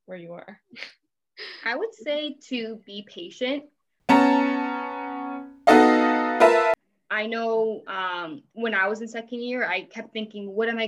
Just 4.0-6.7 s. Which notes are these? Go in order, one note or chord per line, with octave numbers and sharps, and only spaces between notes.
B3 C#4 A5 A#5
B3 D#4 F#4 A4 D#5 F5
F4 A#4 B4 E5 A5